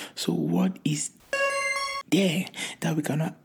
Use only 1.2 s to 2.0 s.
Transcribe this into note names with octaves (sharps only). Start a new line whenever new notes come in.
C#5
C7
C#6